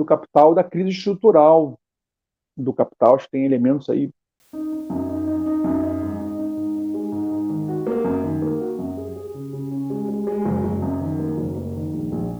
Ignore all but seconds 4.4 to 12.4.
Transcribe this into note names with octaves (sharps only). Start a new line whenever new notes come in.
D#4
D#4
F#2
D#4
D#4
D#4
F#2
D#4
G#2
D#4
D#4
G#2
D#4
G#3
G#2
G#2
D#3
F#4
A#3
F#2
D#3
A#3
F#4
F#2
G#4
G#4
C#3
C#3
C#4
G#3
G#3
G#3
F#1
F#1
F#2
D#3
A#3
F#1
A#3
D#3
A#1
A#1